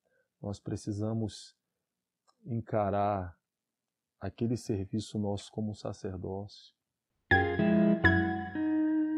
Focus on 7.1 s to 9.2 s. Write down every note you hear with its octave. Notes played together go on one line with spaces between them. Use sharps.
F#2 F4 G#4 G5 G#6
F3 G#3 E4
F#2 E4 F#5 G#6
D#4